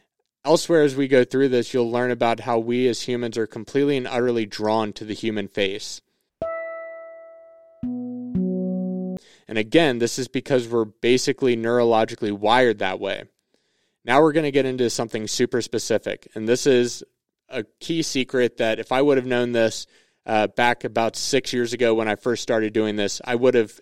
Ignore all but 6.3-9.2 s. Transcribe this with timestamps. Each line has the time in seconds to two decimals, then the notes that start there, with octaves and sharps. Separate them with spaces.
6.42 E5
7.83 B3
8.35 F#3